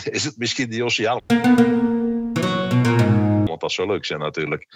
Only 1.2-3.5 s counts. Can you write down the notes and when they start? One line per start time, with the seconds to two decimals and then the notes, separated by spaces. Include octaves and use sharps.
1.30 A#3
1.44 B3
1.58 A#3
2.36 E3
2.42 F#3
2.71 B2
2.85 A#2
2.99 G#2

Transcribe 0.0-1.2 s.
Is het misschien die oceaan?